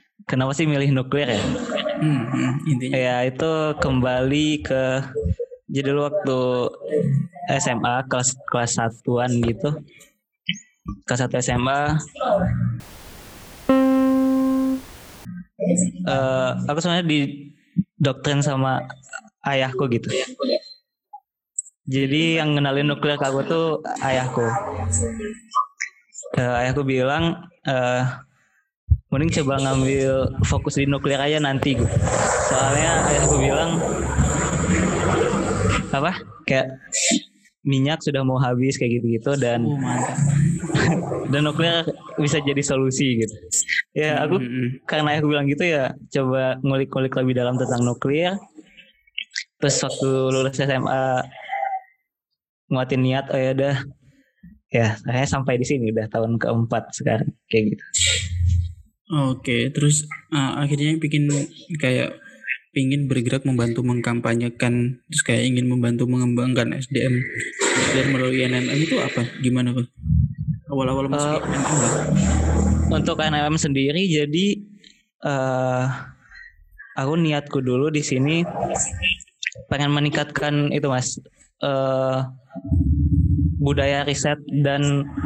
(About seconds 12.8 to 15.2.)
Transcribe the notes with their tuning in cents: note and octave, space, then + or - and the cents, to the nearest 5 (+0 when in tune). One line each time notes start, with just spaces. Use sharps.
C4 +15